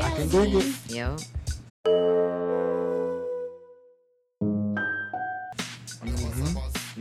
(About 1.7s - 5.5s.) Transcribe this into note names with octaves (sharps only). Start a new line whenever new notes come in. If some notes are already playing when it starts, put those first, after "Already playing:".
F2 A4 D#5
B4
G#2
G6
F#5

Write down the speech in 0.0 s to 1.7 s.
I can dig it. Yep.